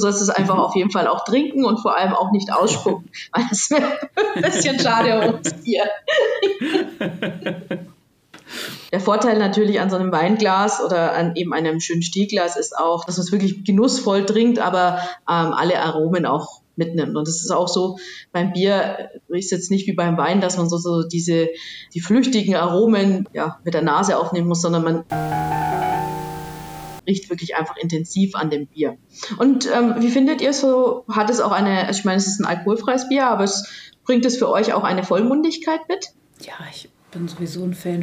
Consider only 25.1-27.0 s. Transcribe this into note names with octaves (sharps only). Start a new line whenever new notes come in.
D#3 F5 G5
D#2 F#5 G#5
D#2 G5 A5
F#5 G#5
F#3 F5 G5
F#5 G#5
D#3 G5 A5